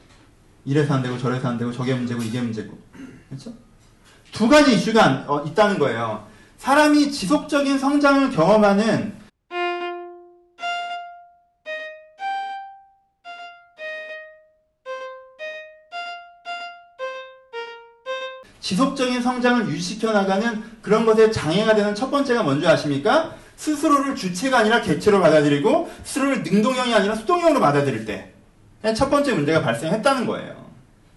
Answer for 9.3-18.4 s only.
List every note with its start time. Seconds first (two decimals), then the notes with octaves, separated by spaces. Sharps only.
9.51 F4
10.59 F5
11.65 D#5
12.19 G5
13.25 F5
13.79 D#5
14.86 C5
15.39 D#5
15.92 F5
16.46 F5
17.00 C5
17.53 A#4
18.06 C5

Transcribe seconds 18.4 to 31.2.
지속적인 성장을 유지시켜 나가는 그런 것에 장애가 되는 첫 번째가 뭔지 아십니까? 스스로를 주체가 아니라 객체로 받아들이고 스스로를 능동형이 아니라 수동형으로 받아들일 때 첫 번째 문제가 발생했다는 거예요.